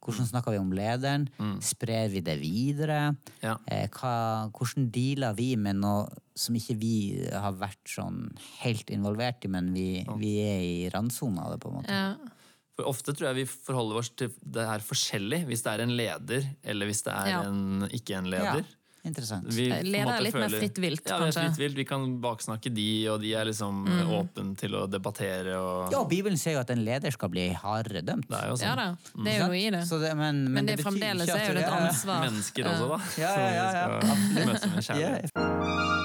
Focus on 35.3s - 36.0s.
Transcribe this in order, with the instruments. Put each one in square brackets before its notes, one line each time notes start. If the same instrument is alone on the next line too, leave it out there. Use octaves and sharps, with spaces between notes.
[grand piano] F2 D#3 A#3 D#4 G#4 [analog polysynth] F6
[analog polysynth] D6
D#6
F6
D#6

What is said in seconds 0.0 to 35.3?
Hvordan snakker vi om lederen? Sprer vi det videre? Ja. Eh, hva, hvordan dealer vi med noe som ikke vi har vært sånn helt involvert i, men vi, vi er i randsona av det, på en måte? Ja. For Ofte tror jeg vi forholder oss til det her forskjellig hvis det er en leder, eller hvis det er Ja. en, ikke en Ja, leder. Interessant. Vi Leder er måte litt mer fritt vilt, ja, vi kanskje. Ja, fritt vilt. Vi kan baksnakke de, og de er liksom åpne til å debattere. Og, Ja, Bibelen sier jo at en leder skal bli hardere dømt. Det er jo sånn. ja da, det er jo noe i det. Så det men, men, Men det det fremdeles er jo det- et ansvar. Mennesker også, da. Ja, ja, ja, ja. Som vi skal møte med Ja, kjærlighet.